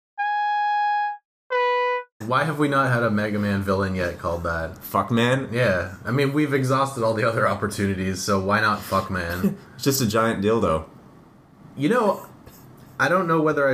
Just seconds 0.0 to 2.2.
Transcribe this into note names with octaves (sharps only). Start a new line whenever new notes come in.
G#5
B4